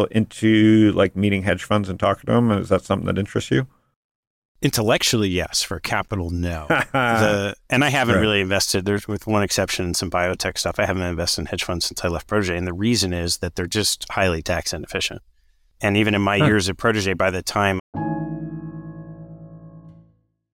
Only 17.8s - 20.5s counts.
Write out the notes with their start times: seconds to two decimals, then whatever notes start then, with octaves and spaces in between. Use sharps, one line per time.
17.94 A1 A2 D#3 G#5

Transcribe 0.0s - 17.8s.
into like meeting hedge funds and talking to them? Is that something that interests you? Intellectually, yes. For capital, no. the, and I haven't right. really invested. There's with one exception in some biotech stuff. I haven't invested in hedge funds since I left Protege, and the reason is that they're just highly tax inefficient. And even in my huh. years at Protege, by the time